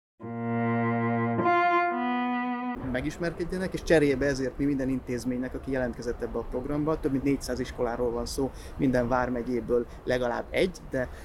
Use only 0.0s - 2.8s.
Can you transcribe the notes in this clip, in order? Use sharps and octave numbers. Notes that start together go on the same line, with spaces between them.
A#2
F4
B3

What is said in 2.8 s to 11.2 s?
megismerkedjenek, és cserébe ezért mi minden intézménynek, aki jelentkezett ebbe a programba, több mint 400 iskoláról van szó, minden vármegyéből legalább egy, de